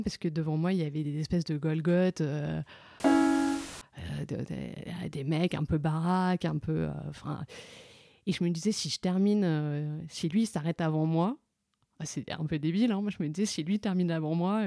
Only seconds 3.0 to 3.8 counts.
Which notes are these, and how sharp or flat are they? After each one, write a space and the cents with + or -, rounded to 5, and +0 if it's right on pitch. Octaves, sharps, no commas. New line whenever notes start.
C#4 +0 E4 -25